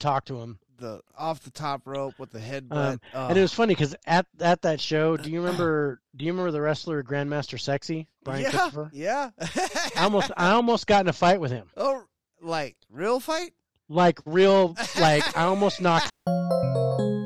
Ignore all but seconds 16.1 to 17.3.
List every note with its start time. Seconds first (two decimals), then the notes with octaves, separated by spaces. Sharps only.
16.27 F3 C#5 F5
16.51 C5 E5
16.63 C3
16.75 A#4 C#5
16.91 C#5
16.99 G#3 G#4 C5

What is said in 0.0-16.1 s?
talk to him. the off the top rope with the headbutt. Um, oh. And it was funny because at at that show, do you remember? do you remember the wrestler Grandmaster Sexay Brian yeah, Christopher? yeah. I almost I almost got in a fight with him. oh, like real fight. Like real, like I almost knocked